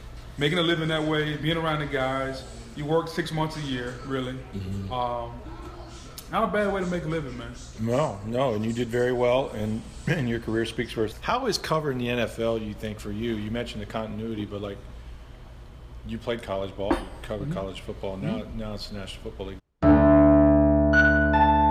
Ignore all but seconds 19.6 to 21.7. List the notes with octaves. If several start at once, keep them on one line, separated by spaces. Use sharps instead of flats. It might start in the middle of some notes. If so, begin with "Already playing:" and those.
D2
F#6
A5